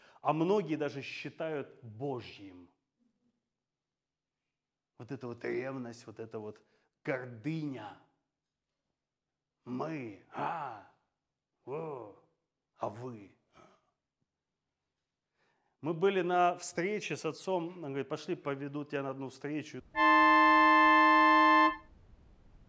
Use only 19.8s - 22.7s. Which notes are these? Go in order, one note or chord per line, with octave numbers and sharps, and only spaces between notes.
D#4 A5 C6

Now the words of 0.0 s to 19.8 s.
а многие даже считают Божьим. Вот эта вот ревность, вот эта вот гордыня. Мы, а, о, а вы. Мы были на встрече с отцом, он говорит, пошли, поведу тебя на одну встречу.